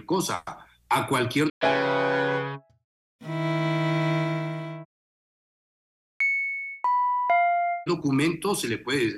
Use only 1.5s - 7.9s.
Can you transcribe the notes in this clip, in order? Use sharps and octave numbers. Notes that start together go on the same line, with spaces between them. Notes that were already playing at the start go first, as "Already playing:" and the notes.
C#3 F3 G4 B4 C#5 E5 G#5
D#3 E4
C#7
B5
F5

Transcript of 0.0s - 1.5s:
cosa, a cualquier